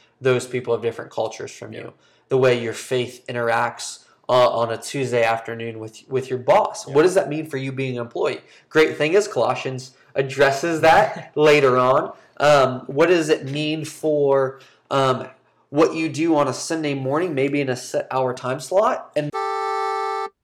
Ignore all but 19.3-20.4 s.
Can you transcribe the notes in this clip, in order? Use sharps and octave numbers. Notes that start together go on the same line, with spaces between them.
G4 A4